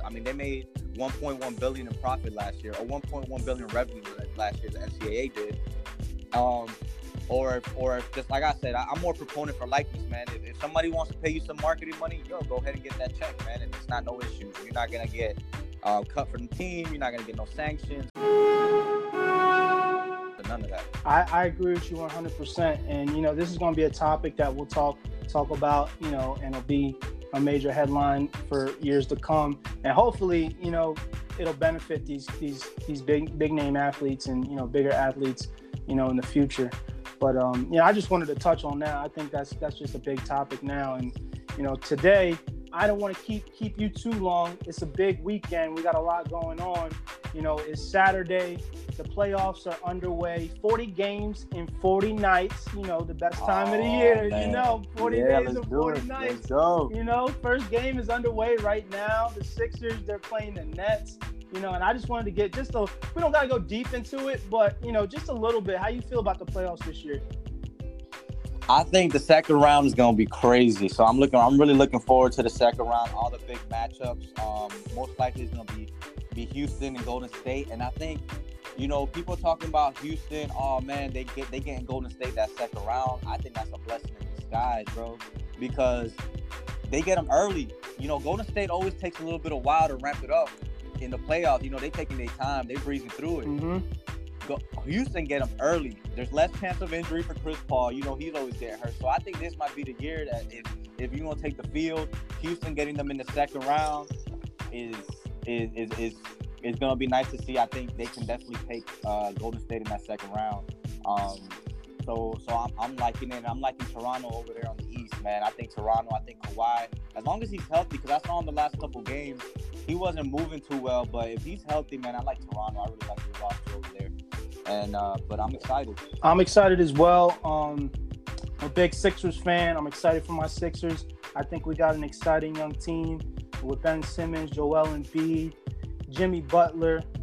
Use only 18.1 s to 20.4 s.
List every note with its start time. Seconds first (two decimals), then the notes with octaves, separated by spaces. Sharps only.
18.18 G#4
19.16 F#4